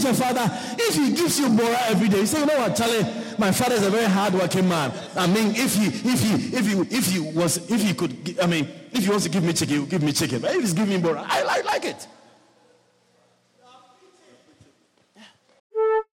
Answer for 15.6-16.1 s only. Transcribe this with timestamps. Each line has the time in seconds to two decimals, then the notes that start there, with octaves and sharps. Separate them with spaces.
15.73 A4